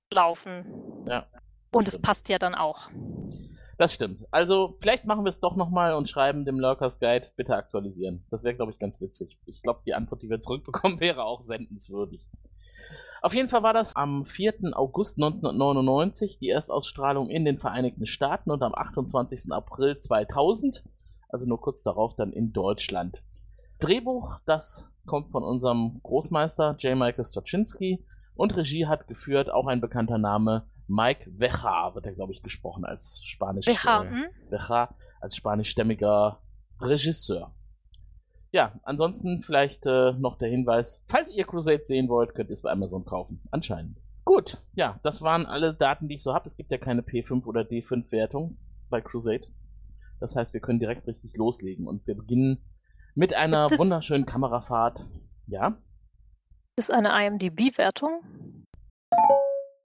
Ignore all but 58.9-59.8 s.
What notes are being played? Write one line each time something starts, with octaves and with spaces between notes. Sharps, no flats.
F5
A5
G#5
C#5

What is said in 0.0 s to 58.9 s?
Laufen. Ja. Und es passt ja dann auch. Das stimmt. Also, vielleicht machen wir es doch nochmal und schreiben dem Lurkers Guide, bitte aktualisieren. Das wäre, glaube ich, ganz witzig. Ich glaube, die Antwort, die wir zurückbekommen, wäre auch sendenswürdig. Auf jeden Fall war das am 4. August 1999 die Erstausstrahlung in den Vereinigten Staaten und am 28. April 2000, also nur kurz darauf dann in Deutschland. Drehbuch, das kommt von unserem Großmeister J. Michael Straczynski und Regie hat geführt auch ein bekannter Name, Mike Veja wird er, glaube ich, gesprochen als Spanisch. BH, äh, hm? Becha als spanischstämmiger Regisseur. Ja, ansonsten vielleicht äh, noch der Hinweis, falls ihr Crusade sehen wollt, könnt ihr es bei Amazon kaufen. Anscheinend. Gut, ja, das waren alle Daten, die ich so habe. Es gibt ja keine P5 oder D5-Wertung bei Crusade. Das heißt, wir können direkt richtig loslegen und wir beginnen mit einer wunderschönen Kamerafahrt. Ja, Ist eine IMDb-Wertung?